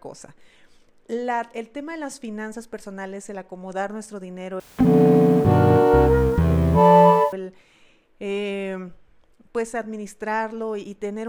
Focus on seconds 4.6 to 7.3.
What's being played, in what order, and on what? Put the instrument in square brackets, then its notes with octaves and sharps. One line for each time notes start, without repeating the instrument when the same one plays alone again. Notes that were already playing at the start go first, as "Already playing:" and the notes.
[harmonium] D3 [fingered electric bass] F3 B3 C4
[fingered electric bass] G2 B2 D#3 [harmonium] D4 F#4 [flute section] A#4
[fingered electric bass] C2
[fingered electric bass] E2 [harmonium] C3
[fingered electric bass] F3 [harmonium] A4 [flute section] D5 A5 B5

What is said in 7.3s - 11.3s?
el eh, pues administrarlo y tener